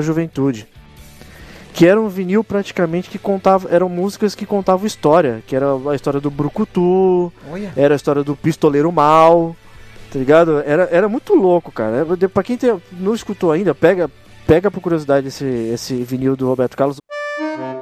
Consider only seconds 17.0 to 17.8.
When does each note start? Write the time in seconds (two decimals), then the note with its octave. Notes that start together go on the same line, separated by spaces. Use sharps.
17.11 D5
17.39 D#4
17.56 C3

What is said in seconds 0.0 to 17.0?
Juventude. Que era um vinil praticamente que contava. Eram músicas que contavam história. Que era a história do Brucutu, olha. era a história do Pistoleiro Mal. Tá ligado? Era, era muito louco, cara. Pra quem tem- não escutou ainda, pega. Pega por curiosidade esse, esse vinil do Roberto Carlos.